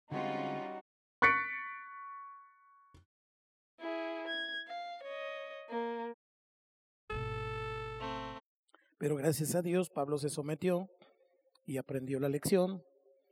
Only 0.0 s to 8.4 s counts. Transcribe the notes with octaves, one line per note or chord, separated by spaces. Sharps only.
D3 G3 G#3 C4 C#4 D#4 F4 F#4
C#6 F#6 A6 B6 C#7 D7
E4 G#4
G#6
F5
C#5 D#5
A#3
G#1 B2 A4
A3 C4